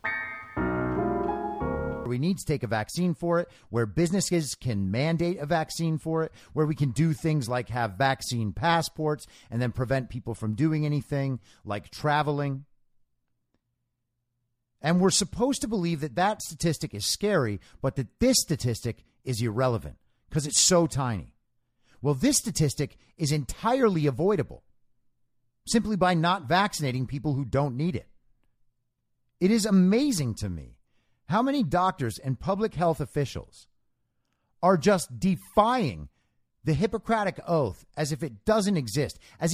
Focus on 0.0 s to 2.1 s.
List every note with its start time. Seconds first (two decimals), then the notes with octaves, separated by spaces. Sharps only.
0.04 D#6 G6 A6 A#6 C7 C#7
0.57 B1 F#3 D#4 F6
0.96 G3 G#3 E4 F4
1.28 G#5
1.60 D1 A#4 C5 C#6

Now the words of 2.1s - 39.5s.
we need to take a vaccine for it, where businesses can mandate a vaccine for it, where we can do things like have vaccine passports and then prevent people from doing anything like traveling. And we're supposed to believe that that statistic is scary, but that this statistic is irrelevant because it's so tiny. Well, this statistic is entirely avoidable simply by not vaccinating people who don't need it. It is amazing to me how many doctors and public health officials are just defying the Hippocratic oath as if it doesn't exist, as